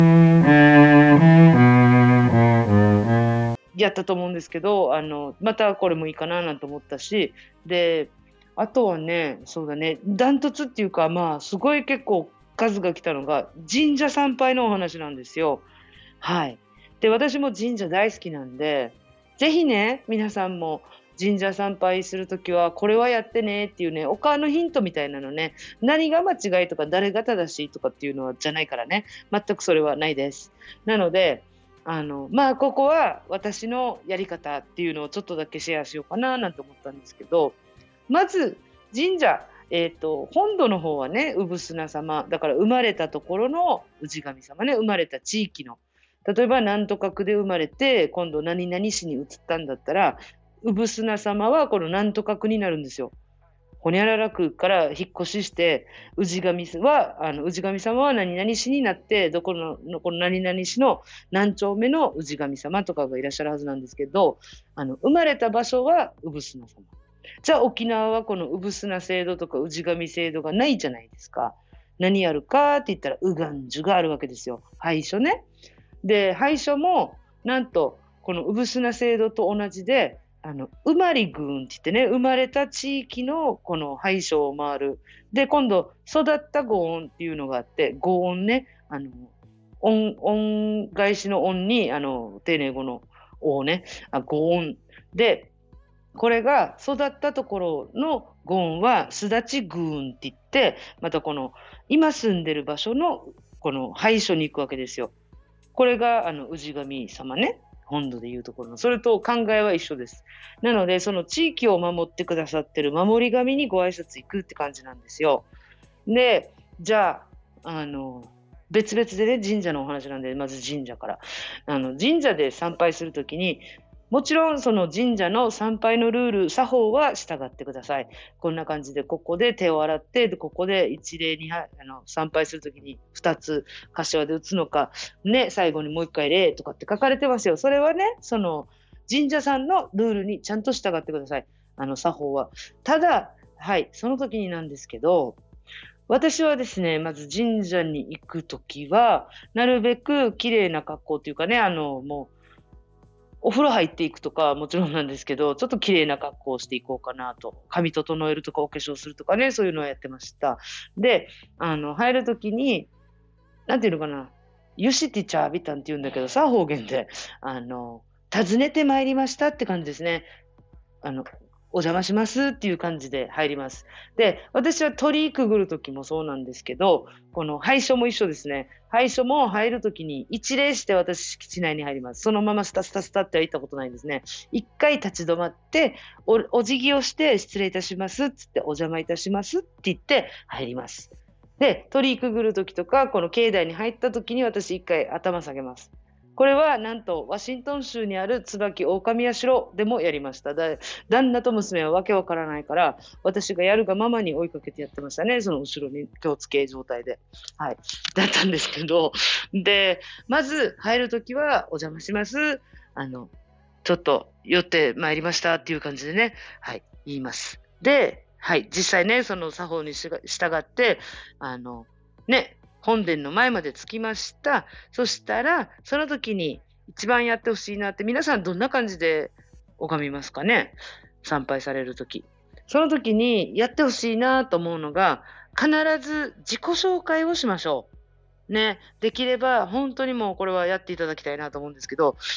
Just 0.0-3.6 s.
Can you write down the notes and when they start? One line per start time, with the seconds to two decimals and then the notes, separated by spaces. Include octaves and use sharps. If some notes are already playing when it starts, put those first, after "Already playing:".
Already playing: E3
0.44 D3
1.19 E3
1.56 B2
2.31 A#2
2.68 G#2
3.06 A#2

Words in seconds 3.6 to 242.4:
やったと思うんですけど、あの、またこれもいいかななんて思ったし、で、あとはね、そうだね、ダントツっていうか、まあ、すごい結構数が来たのが、神社参拝のお話なんですよ。はい。で、私も神社大好きなんで、ぜひね、皆さんも神社参拝するときは、これはやってねっていうね、お顔のヒントみたいなのね、何が間違いとか誰が正しいとかっていうのはじゃないからね、全くそれはないです。なので、あの、まあ、ここは私のやり方っていうのをちょっとだけシェアしようかななんて思ったんですけど、まず、神社、え、ー、と、本土の方はね、産砂様、だから生まれたところの氏神様ね、生まれた地域の例えば、なんとか区で生まれて、今度何々市に移ったんだったら、産砂様はこのなんとか区になるんですよ。ほにゃらら区から引っ越しして、氏神は、あの、氏神様は何々市になって、どこの、この何々市の何丁目の氏神様とかがいらっしゃるはずなんですけど、あの、生まれた場所は産砂様。じゃあ沖縄はこの産砂制度とか氏神制度がないじゃないですか。何やるかって言ったら、ウガンジュがあるわけですよ。廃所ね。で、廃所も、なんと、この産砂制度と同じで、あの、生まり軍って言ってね、生まれた地域のこの廃所を回る。で、今度、育ったご音っていうのがあって、ご音ね、あの、音、音返しの音に、あの、丁寧語の王ね、あ、ご音。で、これが育ったところのご音は、すだち軍って言って、またこの、今住んでる場所の、この廃所に行くわけですよ。これが、あの、氏神様ね。本土でいうところの。それと考えは一緒です。なので、その地域を守ってくださってる守り神にご挨拶行くって感じなんですよ。で、じゃあ、あの、別々でね、神社のお話なんで、まず神社から。あの、神社で参拝するときに、もちろんその神社の参拝のルール、作法は従ってください。こんな感じで、ここで手を洗って、ここで一礼にあの参拝するときに二つ柏で打つのか、ね、最後にもう一回礼とかって書かれてますよ。それはね、その神社さんのルールにちゃんと従ってください。あの作法は。ただ、はい、その時になんですけど、私はですね、まず神社に行くときは、なるべく綺麗な格好というかね、あの、もう、お風呂入っていくとかもちろんなんですけど、ちょっと綺麗な格好をしていこうかなと。髪整えるとかお化粧するとかね、そういうのをやってました。で、あの、入るときに、なんていうのかな、ユシティチャービタンって言うんだけどさ、方言で、あの、訪ねてまいりましたって感じですね。あの、お邪魔しますっていう感じで入ります。で、私は鳥居くぐるときもそうなんですけど、この廃所も一緒ですね。廃所も入るときに一礼して私敷地内に入ります。そのままスタスタスタっては行ったことないんですね。一回立ち止まって、お、お辞儀をして失礼いたしますっつってお邪魔いたしますって言って入ります。で、鳥居くぐるときとか、この境内に入ったときに私一回頭下げます。これはなんとワシントン州にある椿狼社でもやりました。だ旦那と娘はわけわからないから、私がやるがままに追いかけてやってましたね。その後ろに気をつけ状態で。はい。だったんですけど、で、まず入るときはお邪魔します。あの、ちょっと寄ってまいりましたっていう感じでね、はい、言います。で、はい、実際ね、その作法に従って、あの、ね、本殿の前まで着きました。そしたら、その時に一番やってほしいなって、皆さんどんな感じで拝みますかね？参拝される時。その時にやってほしいなと思うのが、必ず自己紹介をしましょう。ね、できれば、本当にもうこれはやっていただきたいなと思うんですけど、